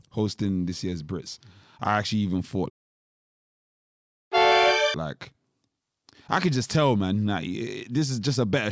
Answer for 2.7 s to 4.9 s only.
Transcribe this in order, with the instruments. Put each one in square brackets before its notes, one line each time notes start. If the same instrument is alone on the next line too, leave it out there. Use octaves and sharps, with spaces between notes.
[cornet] F#4 [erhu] A4 [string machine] D5 D6 G6 [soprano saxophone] F5